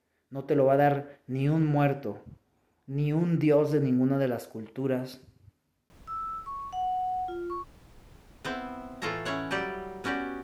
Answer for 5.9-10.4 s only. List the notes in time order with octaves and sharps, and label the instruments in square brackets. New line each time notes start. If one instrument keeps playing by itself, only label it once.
[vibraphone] E6
C#6
F#5
F4
C#6
[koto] B3 C4 E4
A2 E3 F4 A4 C#5 A#5
C#4 E4 C#5 F#5
F#3 G3 G4 D5
B3 C#4 F#4 G4 D5